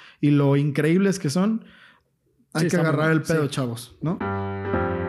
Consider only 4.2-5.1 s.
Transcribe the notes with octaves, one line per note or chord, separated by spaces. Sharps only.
G2 G3
G3
F2 F3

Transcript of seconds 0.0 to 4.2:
y lo increíbles que son, hay que agarrar el pedo, chavos, ¿no?